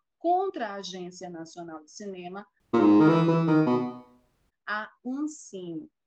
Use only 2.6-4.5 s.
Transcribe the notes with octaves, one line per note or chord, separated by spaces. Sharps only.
A#2
G#2
D#3
E3
E3
D#3
B2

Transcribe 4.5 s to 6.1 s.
a ANCINE,